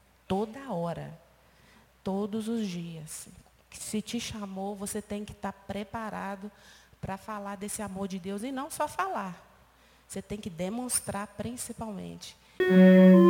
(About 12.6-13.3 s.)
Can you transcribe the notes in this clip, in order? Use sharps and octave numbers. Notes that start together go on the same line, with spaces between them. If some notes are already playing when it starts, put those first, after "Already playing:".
Already playing: F#4
F#3
F4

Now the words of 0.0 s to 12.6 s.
toda hora, todos os dias. Se te chamou, você tem que estar preparado para falar desse amor de Deus e não só falar. Você tem que demonstrar principalmente